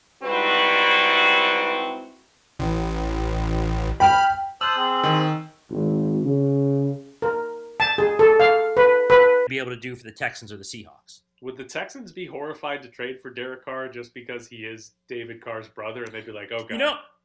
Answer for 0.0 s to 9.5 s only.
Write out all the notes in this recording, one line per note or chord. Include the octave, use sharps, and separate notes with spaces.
G#2 G3 C4 E4 F#4 B4
A1
G5 B5 F6
C5 A5 D#6 E6 F#6 F#7
C4 G#4
D#3
G#1
C#3
A#4
A5
G#4
A4
F5
B4
B4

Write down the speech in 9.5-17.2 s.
be able to do for the Texans or the Seahawks. Would the Texans be horrified to trade for Derek Carr just because he is David Carr's brother, and they'd be like, "Oh God, You know,